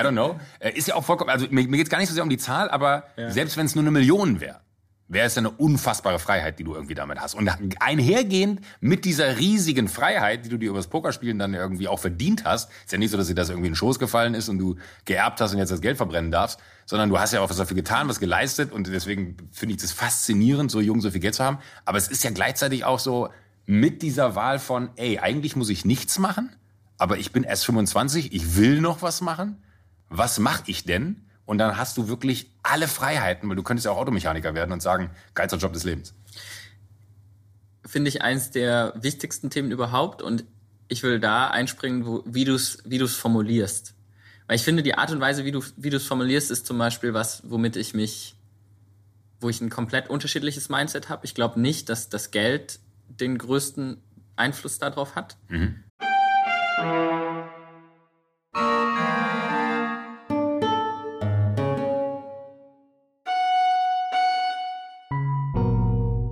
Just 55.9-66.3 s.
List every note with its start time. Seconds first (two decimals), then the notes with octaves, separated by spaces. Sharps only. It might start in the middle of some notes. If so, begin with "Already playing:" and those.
56.00 G5
56.45 F5
56.79 E3
58.55 A#3 D4 A#4 C#6 D#6 E6 A#6
58.96 E3 F3 G#3 F5 G5 B5 G#6
59.48 D4 A#4 A5
60.30 D4
60.62 A4
61.21 G#2
61.57 C#3
61.77 C#4
63.27 F#5
64.12 F#5
65.11 C#3 B5
65.54 G1 A#2 F#3 B3 F#4 A#4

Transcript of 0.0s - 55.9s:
I don't know. Äh, ist ja auch vollkommen, also mir, mir geht es gar nicht so sehr um die Zahl, aber ja. selbst wenn es nur eine Million wäre, wäre es eine unfassbare Freiheit, die du irgendwie damit hast. Und einhergehend mit dieser riesigen Freiheit, die du dir übers Pokerspielen dann irgendwie auch verdient hast, ist ja nicht so, dass dir das irgendwie in den Schoß gefallen ist und du geerbt hast und jetzt das Geld verbrennen darfst, sondern du hast ja auch was dafür getan, was geleistet und deswegen finde ich das faszinierend, so jung so viel Geld zu haben. Aber es ist ja gleichzeitig auch so mit dieser Wahl von, ey, eigentlich muss ich nichts machen, aber ich bin erst 25, ich will noch was machen. Was mache ich denn? Und dann hast du wirklich alle Freiheiten, weil du könntest ja auch Automechaniker werden und sagen, geilster Job des Lebens. Finde ich eins der wichtigsten Themen überhaupt und ich will da einspringen, wo, wie du es wie du's formulierst. Weil ich finde, die Art und Weise, wie du wie du es formulierst, ist zum Beispiel was, womit ich mich, wo ich ein komplett unterschiedliches Mindset habe. Ich glaube nicht, dass das Geld den größten Einfluss darauf hat. Mhm.